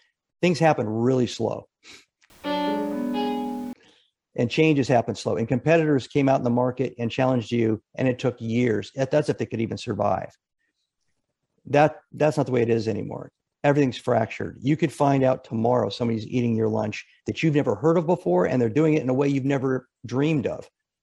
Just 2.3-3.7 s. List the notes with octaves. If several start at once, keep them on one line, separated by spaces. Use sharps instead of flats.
F#3 D4
G#3
B3
G#4